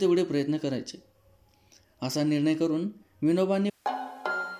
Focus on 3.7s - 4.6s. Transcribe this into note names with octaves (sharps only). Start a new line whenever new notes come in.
C4 F#5 G#5
F#3 F6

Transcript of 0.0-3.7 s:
तेवढे प्रयत्न करायचे. असा निर्णय करून विनोबांनी